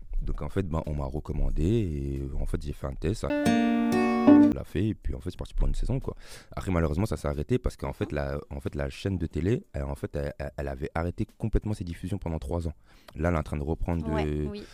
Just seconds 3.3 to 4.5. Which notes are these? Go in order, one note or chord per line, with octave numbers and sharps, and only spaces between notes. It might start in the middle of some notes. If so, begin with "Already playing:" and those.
Already playing: D4
A#3
F#4
D4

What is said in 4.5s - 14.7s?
l'a fait et puis en fait c'est parti pour une saison quoi. Après malheureusement ça s'est arrêté parce qu'en fait la, en fait la chaîne de télé, elle, en fait elle, avait arrêté complètement ses diffusions pendant trois ans. Là elle est en train de reprendre de,